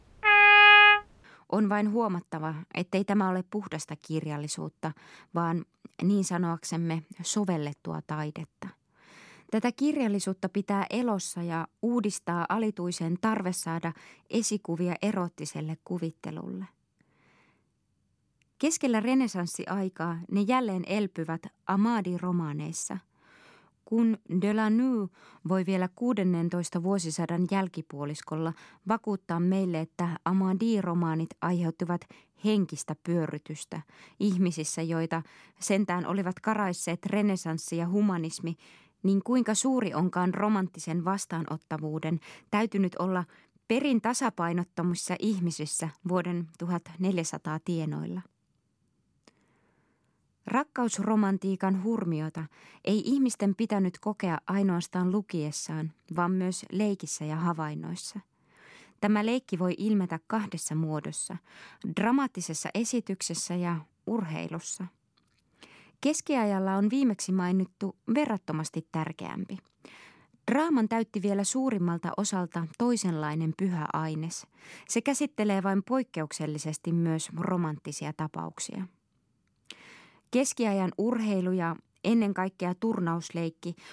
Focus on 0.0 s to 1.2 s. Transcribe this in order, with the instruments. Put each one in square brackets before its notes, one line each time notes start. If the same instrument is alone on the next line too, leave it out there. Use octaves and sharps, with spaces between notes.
[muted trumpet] G#4